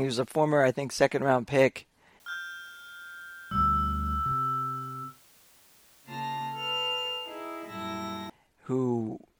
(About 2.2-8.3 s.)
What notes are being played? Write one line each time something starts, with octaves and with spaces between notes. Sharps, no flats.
F6 G6
D2 B2 G3 E6
C3
C#3 A#3 F4 A5 F6 A#6
A4 B4 F6
D#4 E4 G#4
F#2 A#2 G3 E4 A4 A#6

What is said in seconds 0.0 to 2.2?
He was a former, I think, second round pick